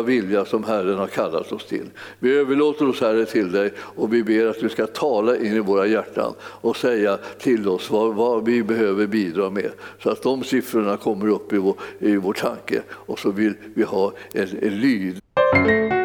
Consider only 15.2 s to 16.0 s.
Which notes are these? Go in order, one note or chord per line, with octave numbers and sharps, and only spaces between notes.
C5 D5
F#2 C7
A3 A#6
F#4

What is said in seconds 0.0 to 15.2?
vilja som Herren har kallat oss till. Vi överlåter oss Herre till dig och vi ber att du ska tala in i våra hjärtan och säga till oss vad, vad vi behöver bidra med. Så att de siffrorna kommer upp i vår, i vår tanke och så vill vi ha ett, lyd,